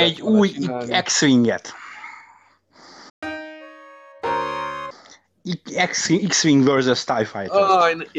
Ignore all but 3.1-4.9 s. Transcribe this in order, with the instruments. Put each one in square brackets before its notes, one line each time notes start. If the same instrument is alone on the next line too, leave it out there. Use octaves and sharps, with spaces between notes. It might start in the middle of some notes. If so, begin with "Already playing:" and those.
[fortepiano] D#4 G5
[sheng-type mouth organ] C#5
[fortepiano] D2 C5 [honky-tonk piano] A#4 [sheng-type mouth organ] C#5 C6 D#6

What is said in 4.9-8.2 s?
X-Wing versus TIE Fighter. Aj,